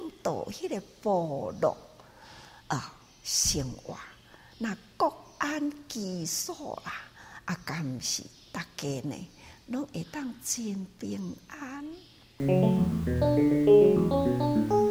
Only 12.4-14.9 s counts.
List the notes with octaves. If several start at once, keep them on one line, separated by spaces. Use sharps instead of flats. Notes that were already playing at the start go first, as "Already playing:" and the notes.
Already playing: C#3
F#3
A3
E2
E2
B2
D4
D3
D3
G#3
F#3
E2
C#4
B2
D4
A2
G#4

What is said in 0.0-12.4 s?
导迄个部落。啊，生活那国安基础啦，啊，敢毋是大家呢，拢会当真平安。